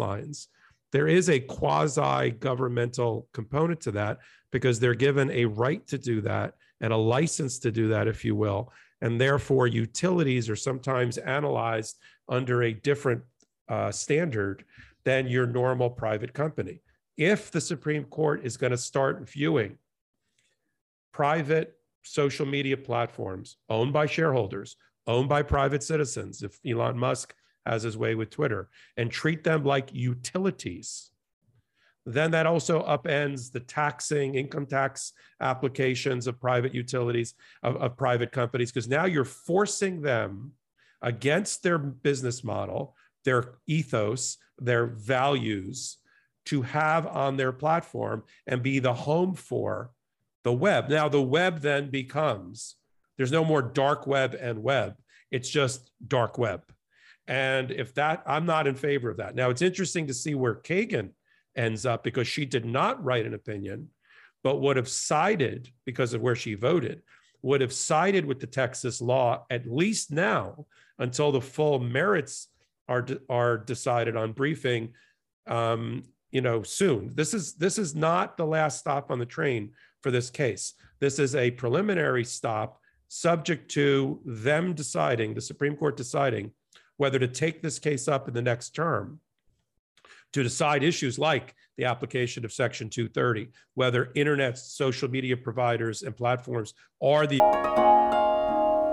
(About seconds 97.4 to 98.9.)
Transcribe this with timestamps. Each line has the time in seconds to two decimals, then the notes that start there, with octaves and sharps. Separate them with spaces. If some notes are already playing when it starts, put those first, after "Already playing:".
Already playing: G#3 C#4 F4 A#4
97.53 C#5
97.64 D#5
97.76 A#3 C#4 F4 F#5
98.12 F5
98.48 A#3 D#4